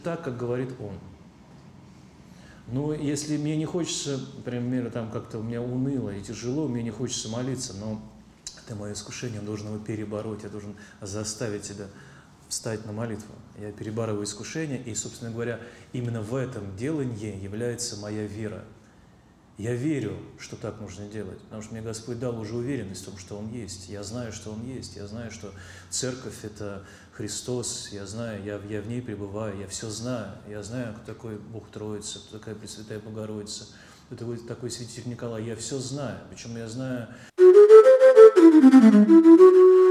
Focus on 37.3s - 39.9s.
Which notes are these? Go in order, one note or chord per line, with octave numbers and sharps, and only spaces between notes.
F#4
G#4
A4
C5
C5
A4
F#4
E4
D#4
C4
C4
A3
G#3
E4
E4
F#4
F#4